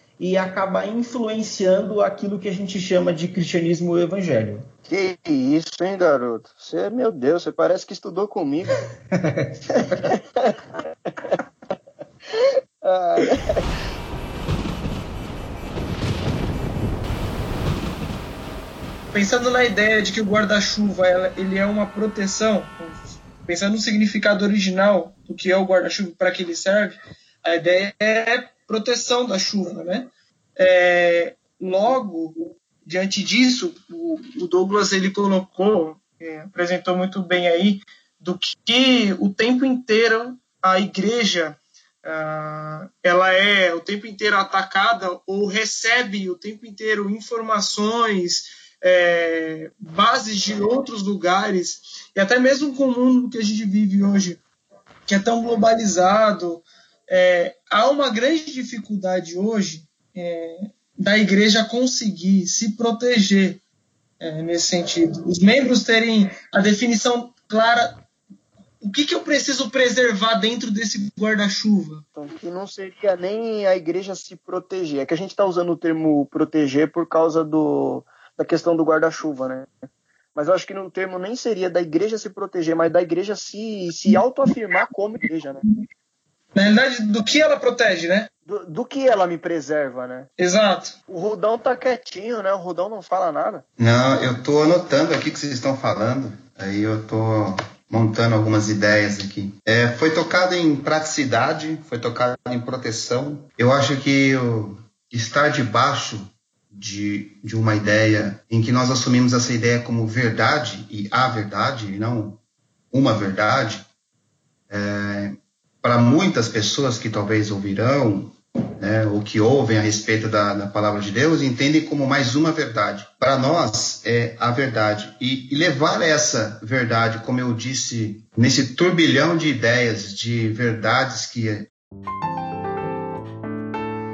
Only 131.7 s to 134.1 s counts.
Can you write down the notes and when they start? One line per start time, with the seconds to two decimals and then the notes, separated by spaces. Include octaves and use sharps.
131.91 G2
132.07 C6
132.22 E3 C4 A5
132.37 G5
132.52 G2 A4
132.64 G4
132.77 A4
132.83 E3 C4
133.14 A2
133.43 A3 D4
133.74 A2 A4